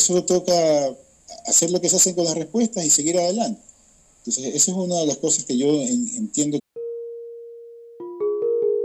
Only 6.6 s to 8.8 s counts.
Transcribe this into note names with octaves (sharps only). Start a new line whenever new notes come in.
A#4
F4
G#4
A#4
G#4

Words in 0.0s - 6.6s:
eso toca hacer lo que se hace con las respuestas y seguir adelante. Entonces, esa es una de las cosas que yo entiendo